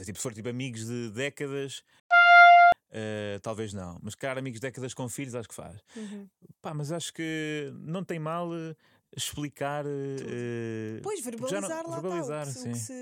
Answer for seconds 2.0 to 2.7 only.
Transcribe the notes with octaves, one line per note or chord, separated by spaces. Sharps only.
F5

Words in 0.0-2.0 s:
Tipo, se for tipo amigos de décadas,